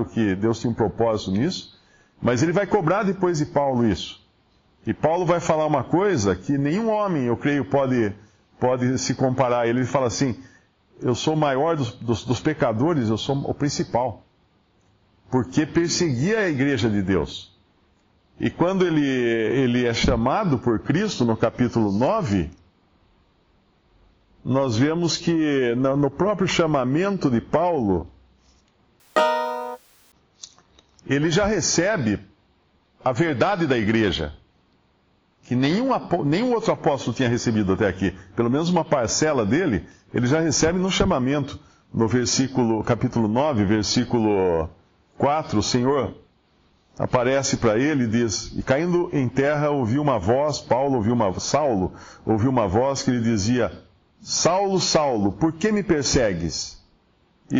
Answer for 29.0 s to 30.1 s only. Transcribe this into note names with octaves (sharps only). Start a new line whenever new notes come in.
B3 A#4 D#5